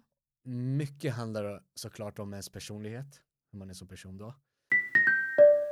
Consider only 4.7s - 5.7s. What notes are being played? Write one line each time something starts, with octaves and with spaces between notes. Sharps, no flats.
B6
A#6
G6
D5